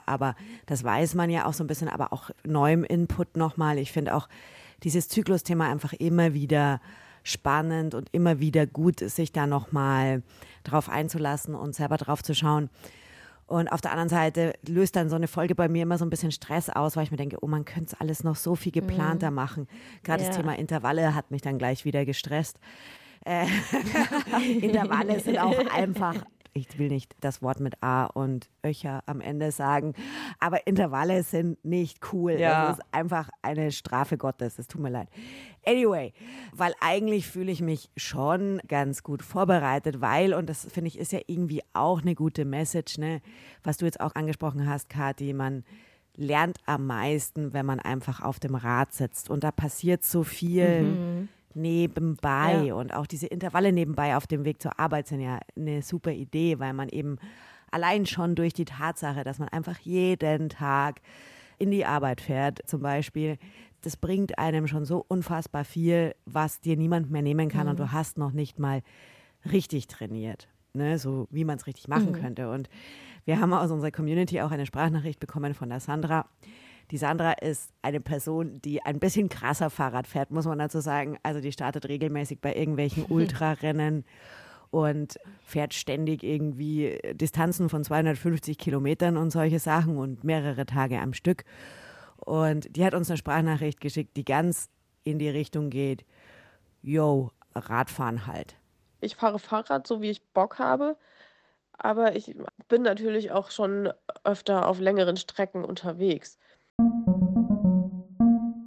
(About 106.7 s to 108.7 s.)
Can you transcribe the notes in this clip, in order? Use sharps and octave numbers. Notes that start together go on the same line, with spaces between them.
A#3
F#3
F#3
A#3
G#3
F#3
A#3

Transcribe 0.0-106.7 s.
Aber das weiß man ja auch so ein bisschen, aber auch neuem Input nochmal. Ich finde auch dieses Zyklusthema einfach immer wieder spannend und immer wieder gut, sich da nochmal drauf einzulassen und selber drauf zu schauen. Und auf der anderen Seite löst dann so eine Folge bei mir immer so ein bisschen Stress aus, weil ich mir denke, oh, man könnte es alles noch so viel geplanter mhm. machen. Gerade ja. das Thema Intervalle hat mich dann gleich wieder gestresst. Äh, Intervalle sind auch einfach ich will nicht das Wort mit A und Öcher am Ende sagen, aber Intervalle sind nicht cool. Ja. Das ist einfach eine Strafe Gottes. Es tut mir leid. Anyway, weil eigentlich fühle ich mich schon ganz gut vorbereitet, weil, und das finde ich ist ja irgendwie auch eine gute Message, ne? was du jetzt auch angesprochen hast, Kathi, man lernt am meisten, wenn man einfach auf dem Rad sitzt. Und da passiert so viel. Mhm nebenbei ja. und auch diese Intervalle nebenbei auf dem Weg zur Arbeit sind ja eine super Idee, weil man eben allein schon durch die Tatsache, dass man einfach jeden Tag in die Arbeit fährt, zum Beispiel, das bringt einem schon so unfassbar viel, was dir niemand mehr nehmen kann mhm. und du hast noch nicht mal richtig trainiert, ne? so wie man es richtig machen mhm. könnte. Und wir haben aus unserer Community auch eine Sprachnachricht bekommen von der Sandra, die Sandra ist eine Person, die ein bisschen krasser Fahrrad fährt, muss man dazu sagen. Also die startet regelmäßig bei irgendwelchen Ultrarennen und fährt ständig irgendwie Distanzen von 250 Kilometern und solche Sachen und mehrere Tage am Stück. Und die hat uns eine Sprachnachricht geschickt, die ganz in die Richtung geht, yo, Radfahren halt. Ich fahre Fahrrad, so wie ich Bock habe, aber ich bin natürlich auch schon öfter auf längeren Strecken unterwegs.